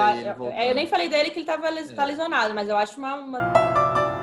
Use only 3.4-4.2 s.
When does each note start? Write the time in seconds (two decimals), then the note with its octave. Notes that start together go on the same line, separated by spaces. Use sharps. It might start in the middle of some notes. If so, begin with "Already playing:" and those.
Already playing: B1 A#2 F3 F5 F6
3.55 E5 E6
3.75 D5 D6
3.95 D5 D6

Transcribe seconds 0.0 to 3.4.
Ah, eu, eu, eu, nem falei dele que ele estava é. lesionado, mas eu acho uma, uma